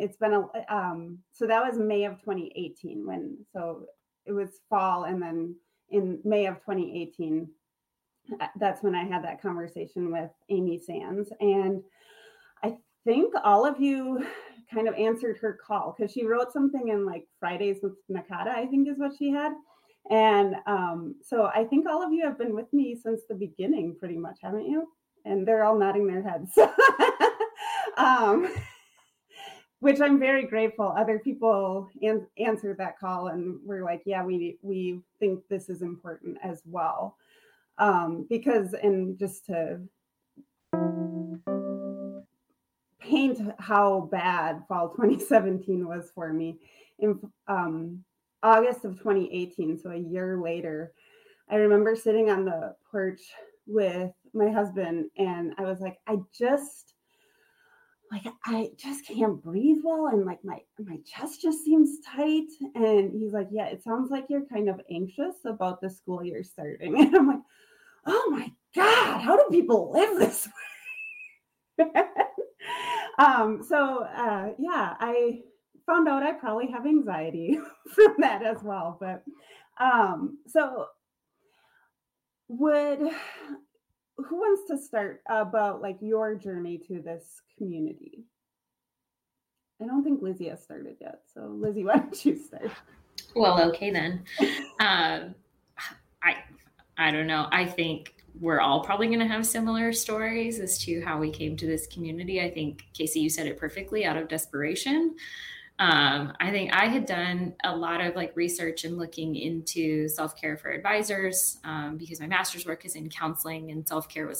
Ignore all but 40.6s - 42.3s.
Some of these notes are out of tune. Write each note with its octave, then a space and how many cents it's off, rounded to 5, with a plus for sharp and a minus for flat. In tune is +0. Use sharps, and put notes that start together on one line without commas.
F3 +0 E4 -35
G3 +0 C4 +0 D5 +0